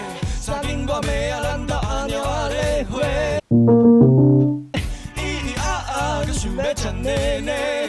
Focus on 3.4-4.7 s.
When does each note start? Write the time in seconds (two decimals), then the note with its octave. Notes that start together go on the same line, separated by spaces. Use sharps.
3.51 A#2
3.68 A#3
3.83 A#3
4.01 C3
4.18 D4